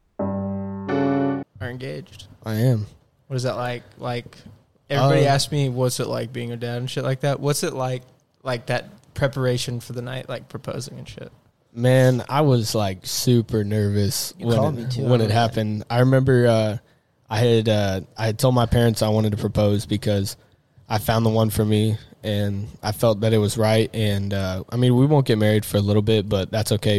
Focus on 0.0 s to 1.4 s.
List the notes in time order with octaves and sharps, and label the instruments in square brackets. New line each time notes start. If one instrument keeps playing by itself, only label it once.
[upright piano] G2
[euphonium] C#3 [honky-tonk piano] D4 F#4 A4